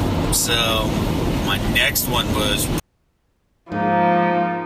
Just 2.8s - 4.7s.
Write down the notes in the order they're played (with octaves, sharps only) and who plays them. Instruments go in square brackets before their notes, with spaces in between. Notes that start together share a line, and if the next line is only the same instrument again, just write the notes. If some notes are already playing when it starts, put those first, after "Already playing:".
[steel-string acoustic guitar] G#2 [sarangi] F3 [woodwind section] A#3 D#4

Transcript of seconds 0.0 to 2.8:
So my next one was